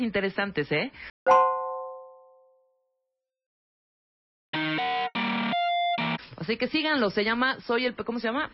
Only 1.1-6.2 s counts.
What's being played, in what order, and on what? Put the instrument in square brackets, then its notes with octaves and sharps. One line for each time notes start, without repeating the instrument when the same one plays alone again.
[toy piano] C5 F#5 A5 C6
[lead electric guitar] D#3 D#4
A#4 F#5
G3 A#3
F5
E3 A#3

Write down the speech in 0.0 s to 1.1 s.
interesantes, ¿eh?